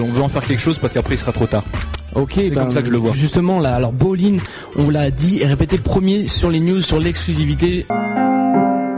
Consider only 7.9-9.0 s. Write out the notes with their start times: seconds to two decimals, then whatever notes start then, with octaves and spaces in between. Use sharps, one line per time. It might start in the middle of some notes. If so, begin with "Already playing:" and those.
Already playing: A#2 G#3 F5
8.16 C4
8.54 G3